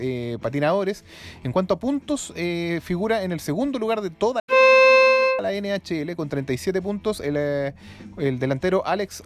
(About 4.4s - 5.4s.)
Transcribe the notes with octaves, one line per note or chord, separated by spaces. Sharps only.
C5